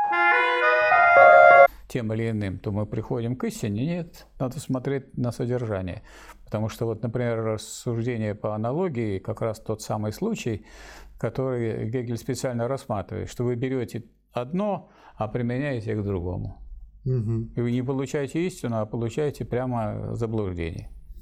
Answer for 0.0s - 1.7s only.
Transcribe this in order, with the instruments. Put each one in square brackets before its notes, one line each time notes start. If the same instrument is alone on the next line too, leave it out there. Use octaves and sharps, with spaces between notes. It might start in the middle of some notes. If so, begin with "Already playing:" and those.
Already playing: [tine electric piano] G#5
[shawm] F4
B4
D#5
[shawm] F5 [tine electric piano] F#5
[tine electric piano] C#5
D#5
C#5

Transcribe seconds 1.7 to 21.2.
тем или иным, то мы приходим к истине. Нет, надо смотреть на содержание. Потому что, вот, например, рассуждение по аналогии как раз тот самый случай, который Гегель специально рассматривает, что вы берете одно, а применяете к другому. Угу. И вы не получаете истину, а получаете прямо заблуждение.